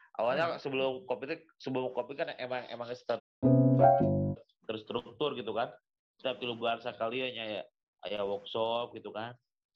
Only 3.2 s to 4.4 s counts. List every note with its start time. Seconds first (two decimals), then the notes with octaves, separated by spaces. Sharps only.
3.43 C3 B3 C#4
3.79 C#5 E5 F5 G5
4.00 G1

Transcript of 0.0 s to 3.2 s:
awalnya hmm. sebelum kopi sebelum kopi kan emang emang